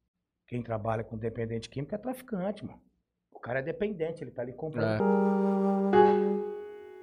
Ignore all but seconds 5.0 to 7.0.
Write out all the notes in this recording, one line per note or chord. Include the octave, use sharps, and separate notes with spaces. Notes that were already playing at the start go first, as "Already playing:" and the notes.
Already playing: G3 G#4 A#4
F#4 G#4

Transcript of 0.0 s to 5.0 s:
Quem trabalha com dependente químico é traficante, mano. O cara é dependente, ele tá ali comprando É.